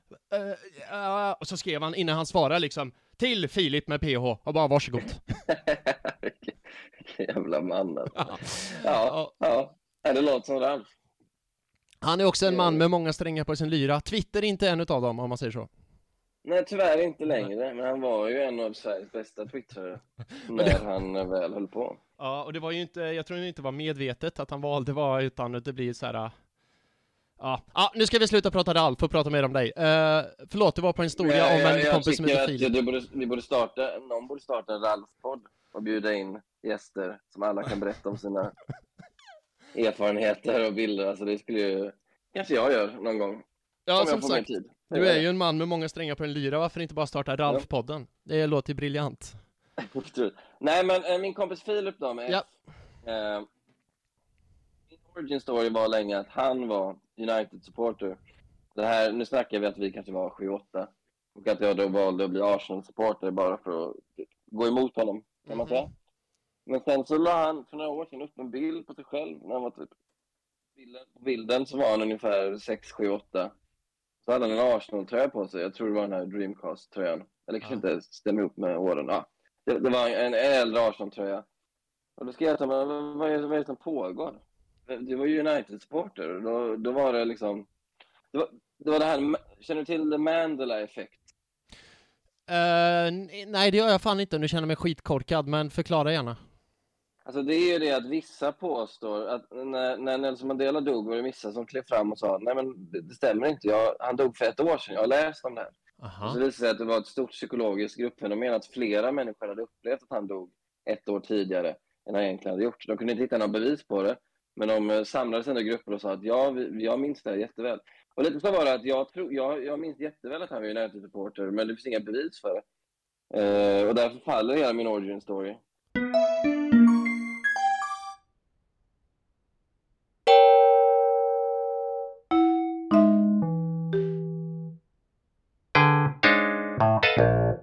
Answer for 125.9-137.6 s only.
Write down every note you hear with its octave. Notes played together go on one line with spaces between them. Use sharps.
B3
E5
D4
A#3
C#6
C7
G#6
G5
D6
A#4 C#5 G5
E4 F#5
G#3 D#4 E5
E3
G4
D3 G#4 B4 G5
G#3 D4 D#4 C5 C#5 F5
A2
A4 B4 D#5 F5 F#5 A5
A#1